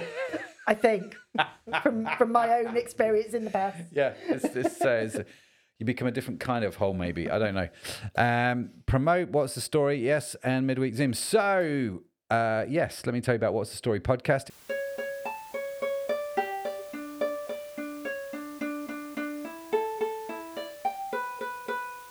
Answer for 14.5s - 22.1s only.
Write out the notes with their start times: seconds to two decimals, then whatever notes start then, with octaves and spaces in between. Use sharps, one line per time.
14.69 C#5
14.98 C#5
15.25 A5
15.54 C#5
15.82 C#5
16.09 D5
16.37 G4
16.65 D5
16.93 D4
17.21 D5
17.49 D5
17.78 D4
18.05 C#5
18.33 D4
18.61 D4
18.89 D4
19.17 D4
19.45 E4
19.73 A4
20.01 A4
20.29 E4
20.57 D5
20.85 G5
21.13 B4
21.41 B4
21.68 B4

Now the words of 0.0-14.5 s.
I think from from my own experience in the past. Yeah, it's, it's, uh, it's- you become a different kind of whole, maybe. I don't know. Um, promote what's the story? Yes, and midweek Zoom. So, uh, yes, let me tell you about what's the story podcast.